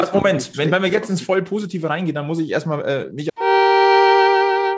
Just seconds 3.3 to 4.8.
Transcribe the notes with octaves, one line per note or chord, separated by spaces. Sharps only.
G4 A#4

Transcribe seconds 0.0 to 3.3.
Was, Moment, wenn, wenn wir jetzt ins Vollpositive reingehen, dann muss ich erstmal äh, mich